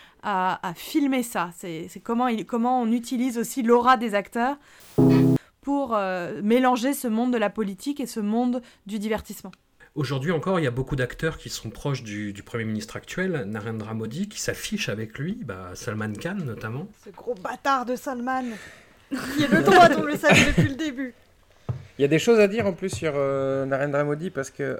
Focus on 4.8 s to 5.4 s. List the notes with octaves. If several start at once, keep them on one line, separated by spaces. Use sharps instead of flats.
C3 E3 G#4